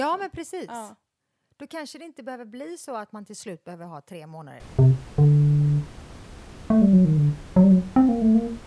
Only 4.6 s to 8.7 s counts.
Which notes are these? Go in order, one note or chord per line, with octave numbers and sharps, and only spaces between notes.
C3
D3
A3
G3
F#3
D#3
D3
F#3
G3
F#3
C4
A#3
A3
A#3